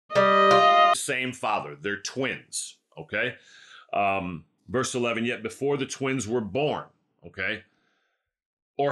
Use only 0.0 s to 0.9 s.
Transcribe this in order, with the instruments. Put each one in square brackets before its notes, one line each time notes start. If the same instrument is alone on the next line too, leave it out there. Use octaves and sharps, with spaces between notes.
[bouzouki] G3 [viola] D#5
[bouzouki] F4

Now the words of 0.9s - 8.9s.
same father, they're twins, okay? Um, verse 11, yet before the twins were born, okay, or